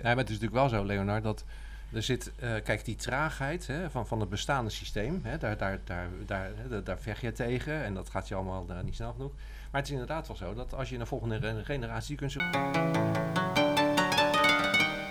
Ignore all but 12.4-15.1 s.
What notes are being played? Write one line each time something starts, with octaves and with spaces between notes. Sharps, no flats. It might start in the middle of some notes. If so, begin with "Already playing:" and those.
Already playing: F3 F#5
C#3
E3
A2
A2
F#3
D3 G5
D3 A5
F#3 A#5
G#5
D3 A5
D3 D#5
F5 F#5
G3 F#5
F#5
D#3 G5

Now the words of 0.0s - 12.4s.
Nee, maar het is natuurlijk wel zo, Leonard, dat er zit, eh, kijk, die traagheid hè, van, van het bestaande systeem, hè, daar, daar, daar, daar, daar, vecht je tegen en dat gaat je allemaal niet snel genoeg. Maar het is inderdaad wel zo dat als je een volgende generatie, die kunt ze